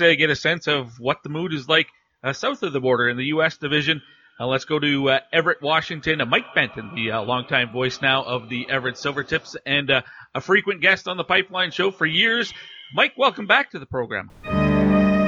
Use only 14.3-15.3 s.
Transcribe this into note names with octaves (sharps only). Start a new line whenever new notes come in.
D2 D3 G3 D#5
D#5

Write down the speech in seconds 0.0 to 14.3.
uh, get a sense of what the mood is like uh, south of the border in the U.S. division. Uh, let's go to uh, Everett, Washington. Uh, Mike Benton, the uh, longtime voice now of the Everett Silvertips and uh, a frequent guest on the Pipeline Show for years. Mike, welcome back to the program.